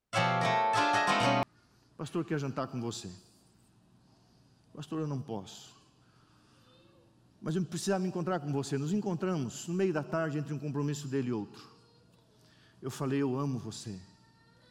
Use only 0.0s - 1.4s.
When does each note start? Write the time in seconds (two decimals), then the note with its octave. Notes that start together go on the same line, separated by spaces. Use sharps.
0.13 B2 F3 G4 C#5 E5 F5
0.41 A3 E4 A#4
0.73 D4 F4 G4 G#4 E5 A5
0.93 F#4 G#4 D#5 E5
1.07 G#3 A3 B3 C4 D#4 F4
1.20 B2 G3 B3 C#4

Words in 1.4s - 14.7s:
pastor quer jantar com você. Pastor, eu não posso. Mas eu precisava me encontrar com você. Nos encontramos no meio da tarde entre um compromisso dele e outro. Eu falei, eu amo você.